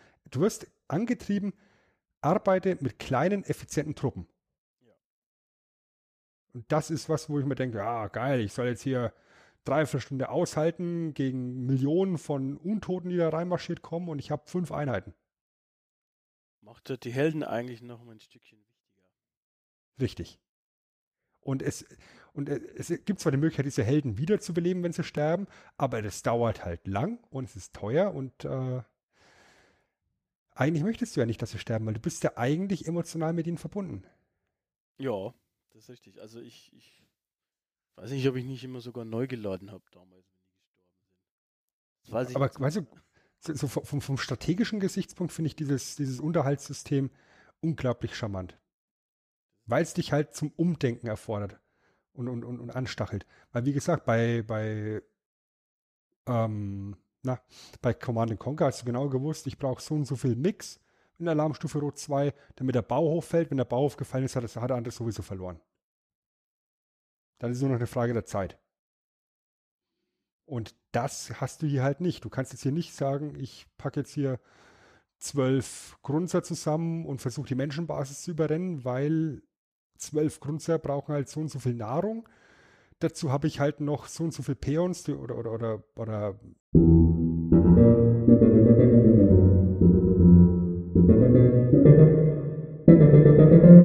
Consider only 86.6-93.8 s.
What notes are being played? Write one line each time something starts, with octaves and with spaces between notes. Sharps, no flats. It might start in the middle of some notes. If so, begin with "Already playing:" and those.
E2
E2
F2
A#2
A#2
A2
A2
A#2
B2
A#2
A2
G2
F#2
F2
F#2
F#2
F2
F2
A2
B2
B2
C#3
D3
D#3
E3
D3
D3
D3
D#3
E3
F3